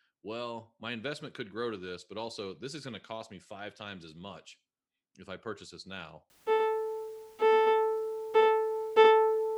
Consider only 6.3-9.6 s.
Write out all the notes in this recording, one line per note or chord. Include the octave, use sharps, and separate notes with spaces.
A4
A4
A4
A4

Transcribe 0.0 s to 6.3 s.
well, my investment could grow to this, but also this is going to cost me five times as much if I purchase this now.